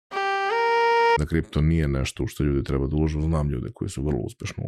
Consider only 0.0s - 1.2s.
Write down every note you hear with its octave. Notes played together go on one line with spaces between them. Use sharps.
G4
A#4